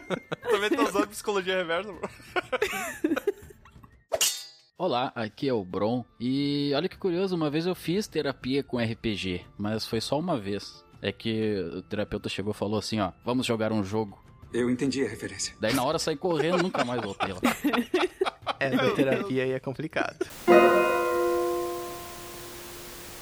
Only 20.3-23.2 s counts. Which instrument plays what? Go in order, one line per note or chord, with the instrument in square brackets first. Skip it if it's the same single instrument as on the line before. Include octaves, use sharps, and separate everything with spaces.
[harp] F4 B4 D#5